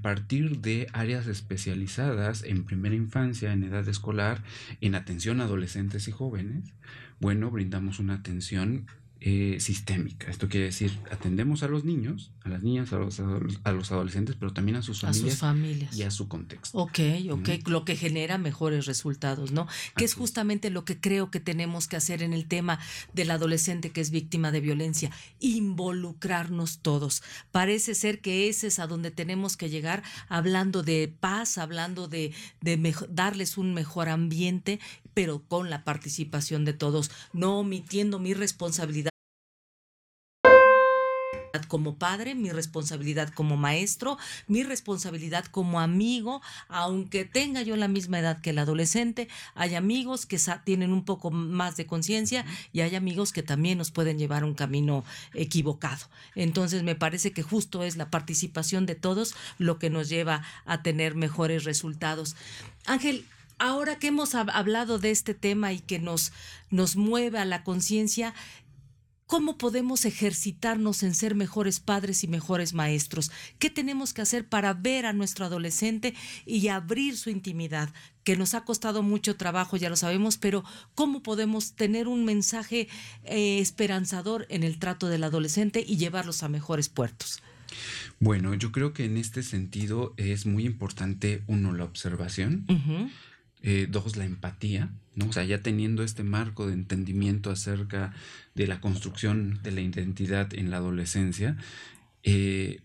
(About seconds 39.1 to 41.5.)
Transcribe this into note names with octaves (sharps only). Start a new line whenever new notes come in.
C5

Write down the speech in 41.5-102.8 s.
como padre, mi responsabilidad como maestro, mi responsabilidad como amigo, aunque tenga yo la misma edad que el adolescente, hay amigos que tienen un poco más de conciencia y hay amigos que también nos pueden llevar un camino equivocado. Entonces me parece que justo es la participación de todos lo que nos lleva a tener mejores resultados. Ángel, ahora que hemos hablado de este tema y que nos, nos mueve a la conciencia, ¿Cómo podemos ejercitarnos en ser mejores padres y mejores maestros? ¿Qué tenemos que hacer para ver a nuestro adolescente y abrir su intimidad? Que nos ha costado mucho trabajo, ya lo sabemos, pero ¿cómo podemos tener un mensaje eh, esperanzador en el trato del adolescente y llevarlos a mejores puertos? Bueno, yo creo que en este sentido es muy importante, uno, la observación. Eh, dos, la empatía, ¿no? O sea, ya teniendo este marco de entendimiento acerca de la construcción de la identidad en la adolescencia, eh,